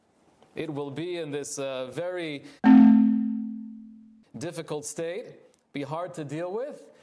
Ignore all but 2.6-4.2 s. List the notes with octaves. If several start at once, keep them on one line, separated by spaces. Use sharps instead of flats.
A3 C4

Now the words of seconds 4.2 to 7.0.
difficult state, be hard to deal with.